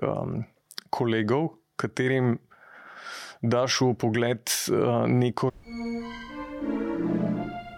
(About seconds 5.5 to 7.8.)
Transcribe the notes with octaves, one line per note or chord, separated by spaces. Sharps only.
A#3 C#7
B5 C6 G6
D4 C5
A3 C#4 D4 E4 A#4
B2 F3 G#3 A3 D4 E4
F5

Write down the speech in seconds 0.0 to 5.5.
um, kolegov, katerim daš v pogled uh, neko